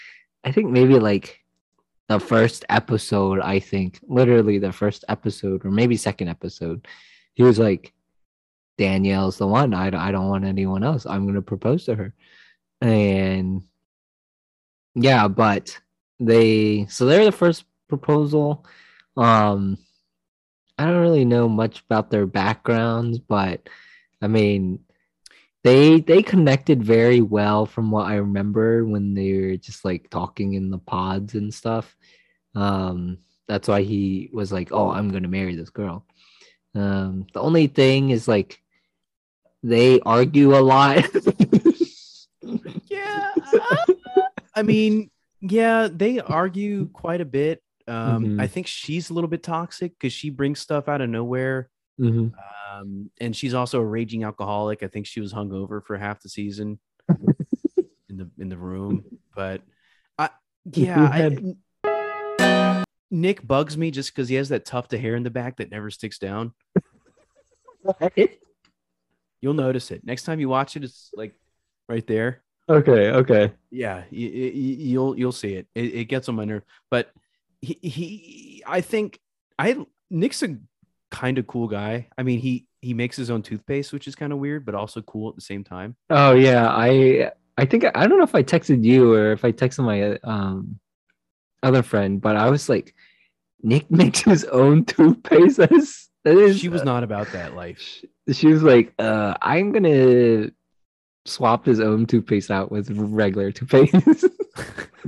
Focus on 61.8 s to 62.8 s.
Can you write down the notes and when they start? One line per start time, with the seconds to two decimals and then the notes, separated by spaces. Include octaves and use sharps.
61.84 G#4 E5
62.39 F#3 B3 D5 D#5 G5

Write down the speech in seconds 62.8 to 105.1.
Nick bugs me just because he has that tuft of hair in the back that never sticks down. You'll notice it next time you watch it. It's like right there. okay, okay. Yeah, y- y- y- you'll you'll see it. It, it gets on my nerve. But he, he I think I Nick's a kind of cool guy. I mean, he he makes his own toothpaste, which is kind of weird, but also cool at the same time. Oh yeah, I I think I don't know if I texted you or if I texted my um other friend, but I was like, Nick makes his own toothpaste. That is that is. She was not about that life. She, she was like, uh, I'm gonna swap his own toothpaste out with regular toothpaste.